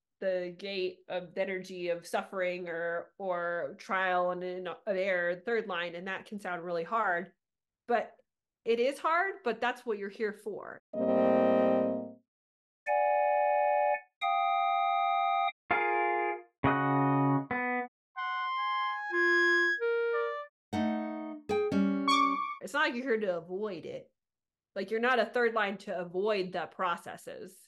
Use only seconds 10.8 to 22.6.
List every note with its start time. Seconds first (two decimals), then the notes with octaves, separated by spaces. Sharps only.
10.95 A2 G3 A#3 C4 D#5
12.87 D5 F#5 G#5
14.22 F5 G5 D#6
15.71 F4 G#4 A#4 F5
16.64 C#3 F#4 D#5 F#6
17.51 B3
18.17 F#5 C6
18.58 G#5
19.12 F4 G#6
19.80 A#4
20.14 D5
20.73 A3 D#4 F#5
21.49 G#4 G5
21.72 G3 C#4
22.08 C#6 D6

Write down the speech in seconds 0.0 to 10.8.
the gate of the energy of suffering or or trial and an air third line and that can sound really hard but it is hard, but that's what you're here for.